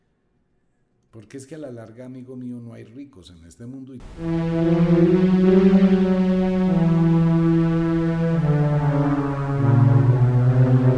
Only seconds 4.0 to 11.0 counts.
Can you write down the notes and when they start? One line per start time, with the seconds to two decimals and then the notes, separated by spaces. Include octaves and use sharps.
4.15 E3
4.57 F3
4.98 F#3
5.40 G3
5.81 F#3
6.64 E3
7.47 E3
7.88 E3
8.30 D3
8.71 C#3
9.54 A#2
9.95 B2
10.37 C3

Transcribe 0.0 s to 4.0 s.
Porque es que a la larga, amigo mío, no hay ricos en este mundo y